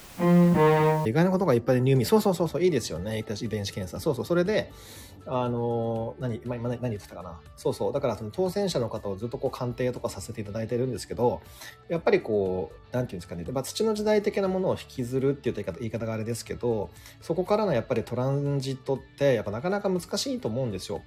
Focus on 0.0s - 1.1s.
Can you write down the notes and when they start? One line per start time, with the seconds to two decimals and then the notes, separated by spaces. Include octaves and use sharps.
0.19 F3
0.55 D#3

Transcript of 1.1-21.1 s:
意外なことがいっぱいで入院。そうそうそうそう、いいですよね。遺伝子検査。そうそう、それで、あのー、何、今、今何言ってたかな。そうそう。だからその当選者の方をずっとこう鑑定とかさせていただいてるんですけど、やっぱりこう、なんていうんですかね。まあ、土の時代的なものを引きずるって言い方言い方があれですけど、そこからのやっぱりトランジットって、やっぱなかなかなか難しいと思うんですよ。